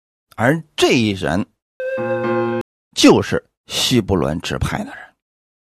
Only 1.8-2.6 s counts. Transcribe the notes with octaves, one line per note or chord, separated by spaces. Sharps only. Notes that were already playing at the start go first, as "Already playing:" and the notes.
Already playing: C5
A#2
A#2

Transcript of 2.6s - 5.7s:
就是西布伦支派的人。